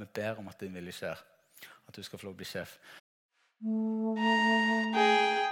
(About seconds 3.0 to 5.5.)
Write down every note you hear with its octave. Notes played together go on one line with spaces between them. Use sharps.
A3
A#5
G#4 G5